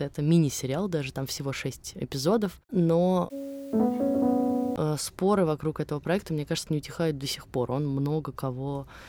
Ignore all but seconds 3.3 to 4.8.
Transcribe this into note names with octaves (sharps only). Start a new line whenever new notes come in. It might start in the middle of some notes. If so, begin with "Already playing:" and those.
Already playing: C#4
A3
B3
C#4
C#4
B3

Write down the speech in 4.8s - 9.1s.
э, споры вокруг этого проекта, мне кажется, не утихают до сих пор. Он много кого